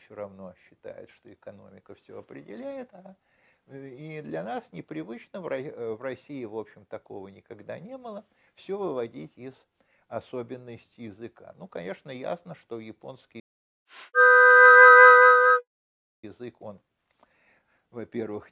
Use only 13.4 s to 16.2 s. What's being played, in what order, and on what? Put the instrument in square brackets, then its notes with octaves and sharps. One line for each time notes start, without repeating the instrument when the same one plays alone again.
[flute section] B4 D#6 G6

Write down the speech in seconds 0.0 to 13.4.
все равно считают, что экономика все определяет, а и для нас непривычно, в России, в общем, такого никогда не было, все выводить из особенности языка. Ну, конечно, ясно, что японский